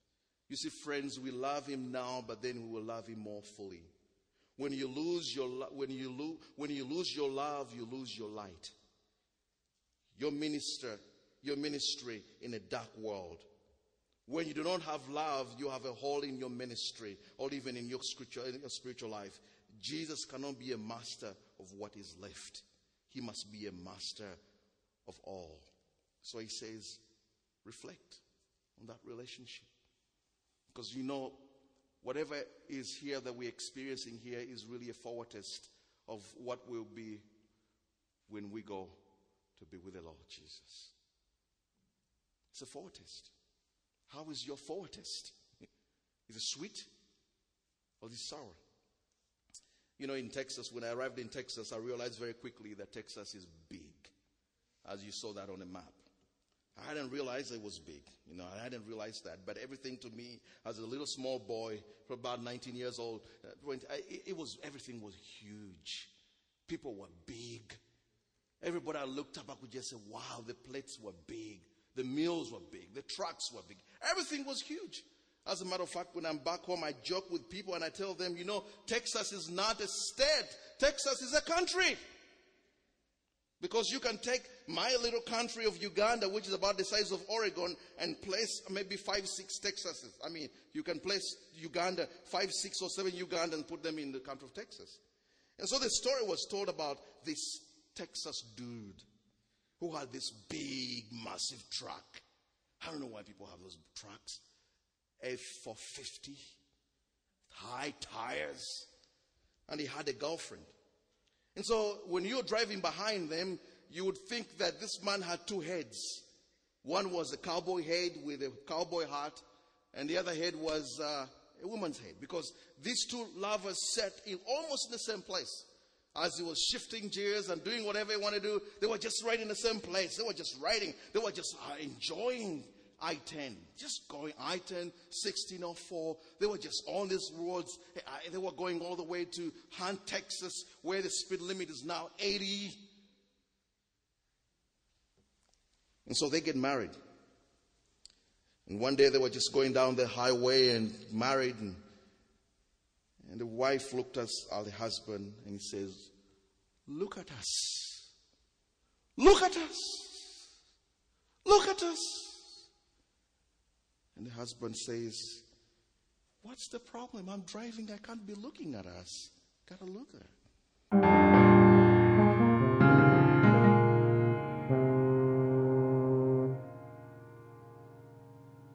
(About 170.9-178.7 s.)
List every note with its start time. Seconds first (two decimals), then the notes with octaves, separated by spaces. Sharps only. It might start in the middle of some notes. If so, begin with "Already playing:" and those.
170.92 G#2 G3
171.03 F2
171.13 G2
171.34 A#2
172.17 G#3
172.39 A#3
172.60 C3
172.80 C#3
172.89 D#3
172.98 C#3
173.12 F3
173.43 A#2 G#3
173.54 A#3
173.64 G#3
174.69 C3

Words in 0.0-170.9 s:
You see, friends, we love him now, but then we will love him more fully. When you lose your when you lose when you lose your love, you lose your light. Your minister, your ministry in a dark world when you do not have love, you have a hole in your ministry or even in your spiritual, in your spiritual life. Jesus cannot be a master of what is left. He must be a master of all. So he says, reflect on that relationship. Because you know, whatever is here that we're experiencing here is really a foretaste of what will be when we go to be with the Lord Jesus. It's a foretaste. How is your foretaste? Is it sweet or is it sour? You know, in Texas, when I arrived in Texas, I realized very quickly that Texas is big, as you saw that on the map. I hadn't realized it was big. You know, I hadn't realized that. But everything to me, as a little small boy, about 19 years old, uh, it was everything was huge. People were big. Everybody I looked up, I could just say, wow, the plates were big. The meals were big. The trucks were big. Everything was huge. As a matter of fact, when I'm back home, I joke with people and I tell them, you know, Texas is not a state. Texas is a country. Because you can take my little country of Uganda, which is about the size of Oregon, and place maybe five, six Texases. I mean, you can place Uganda, five, six, or seven Uganda, and put them in the country of Texas. And so the story was told about this Texas dude who had this big, massive truck. I don't know why people have those trucks. F 450, high tires, and he had a girlfriend. And so when you're driving behind them, you would think that this man had two heads. One was a cowboy head with a cowboy hat, and the other head was uh, a woman's head because these two lovers sat in almost the same place. As he was shifting gears and doing whatever he wanted to do, they were just right in the same place. They were just riding. They were just uh, enjoying I 10, just going I 10, 1604. They were just on these roads. They were going all the way to Hunt, Texas, where the speed limit is now 80. And so they get married. And one day they were just going down the highway and married. And, and the wife looked at the husband and he says, Look at us. Look at us. Look at us. And the husband says, What's the problem? I'm driving. I can't be looking at us. Gotta look at it.